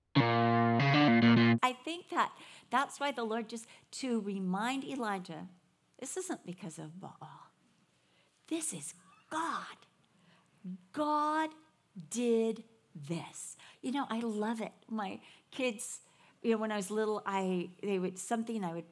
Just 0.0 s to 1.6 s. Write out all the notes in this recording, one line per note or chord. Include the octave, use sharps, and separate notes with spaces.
C#3
A#2
C#3
D3
A#2
A#2
A#2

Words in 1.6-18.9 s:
I think that that's why the Lord just to remind Elijah this isn't because of Baal. This is God. God did this. You know, I love it. My kids, you know, when I was little, I they would something I would